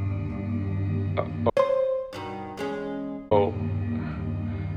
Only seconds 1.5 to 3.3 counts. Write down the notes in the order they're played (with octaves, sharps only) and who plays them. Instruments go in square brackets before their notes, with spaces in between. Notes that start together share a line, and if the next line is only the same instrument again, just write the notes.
[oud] C5 [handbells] C#5 C6
[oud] G2 B2 D#3
E2 G#3 C#4